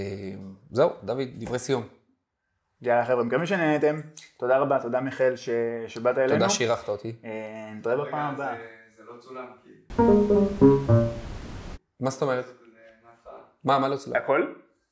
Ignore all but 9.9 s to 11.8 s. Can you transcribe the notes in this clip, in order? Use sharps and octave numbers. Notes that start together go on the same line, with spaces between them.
A#3
G#3
G#3
G3
C#3
A#2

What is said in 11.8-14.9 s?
מה זאת אומרת? מה, מה לא צולם? הכל?